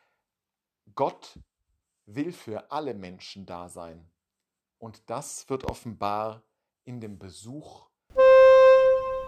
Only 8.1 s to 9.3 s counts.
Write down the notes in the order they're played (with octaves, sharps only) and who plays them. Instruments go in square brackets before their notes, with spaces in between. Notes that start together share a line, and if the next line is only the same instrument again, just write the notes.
[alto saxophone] C5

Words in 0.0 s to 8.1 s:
Gott will für alle Menschen da sein. Und das wird offenbar in dem Besuch